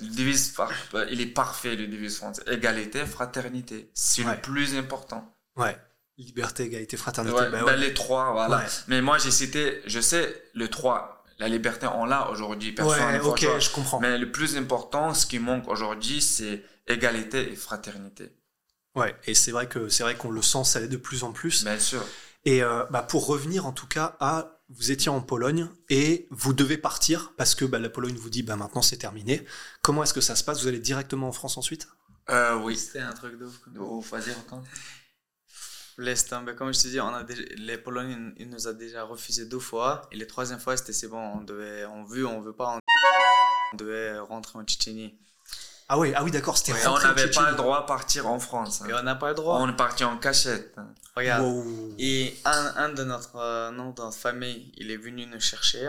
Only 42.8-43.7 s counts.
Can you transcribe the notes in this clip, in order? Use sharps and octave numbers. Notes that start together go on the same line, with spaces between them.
A#5
F#6
C#5
F#5
B5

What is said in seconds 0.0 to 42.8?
Le devise, par- il est parfait le devise français. Égalité, fraternité, c'est Ouais. le plus important. Ouais. Liberté, égalité, fraternité. Ouais, bah ben, ouais. les trois, voilà. Mais moi j'ai cité, je sais, le 3, la liberté on l'a aujourd'hui, personne Ouais, ok, je comprends. Mais le plus important, ce qui manque aujourd'hui, c'est égalité et fraternité. Ouais, et c'est vrai que c'est vrai qu'on le sent, ça l'est de plus en plus. Bien sûr. Et euh, bah, pour revenir en tout cas à, vous étiez en Pologne et vous devez partir parce que bah, la Pologne vous dit bah maintenant c'est terminé. Comment est-ce que ça se passe? Vous allez directement en France ensuite? Euh, oui. C'était un truc de ouf. Oh, vas-y, raconte. Laisse tomber. Comme je te dis, on a déjà, les Polonais, ils nous a déjà refusé deux fois. Et la troisième fois, c'était c'est bon, on devait, on veut, on veut pas, on